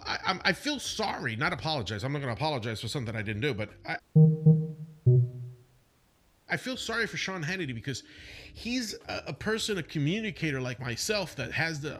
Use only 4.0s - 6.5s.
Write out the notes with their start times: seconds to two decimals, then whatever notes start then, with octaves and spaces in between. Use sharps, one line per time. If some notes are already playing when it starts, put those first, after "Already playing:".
4.15 D#3
4.46 D#3
5.06 B2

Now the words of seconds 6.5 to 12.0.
I feel sorry for Sean Hannity because he's a, a person, a communicator like myself that has the,